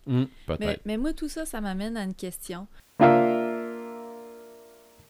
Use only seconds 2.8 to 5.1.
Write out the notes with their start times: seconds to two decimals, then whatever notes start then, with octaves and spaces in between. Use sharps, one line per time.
3.00 A#3 D4 F4 A#4 E5 F5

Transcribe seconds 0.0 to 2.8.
Mm. Mais, Peut-être. mais moi, tout ça, ça m'amène à une question.